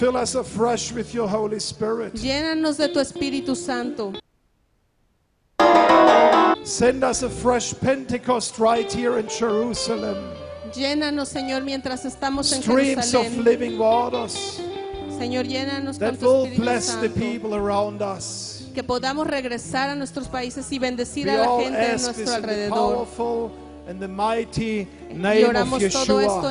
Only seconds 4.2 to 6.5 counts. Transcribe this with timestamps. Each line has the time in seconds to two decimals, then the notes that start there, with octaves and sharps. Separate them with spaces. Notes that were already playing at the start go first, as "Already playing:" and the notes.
5.60 G3 A#3 D4 F4 G#4
5.75 A#3 D#4 G4 D#5 B5
5.89 B3 C4 D#4 E4 F#4
6.07 A#3 B3 D#4 G#4 A#4
6.32 A3 C4 E4 F#4 G#4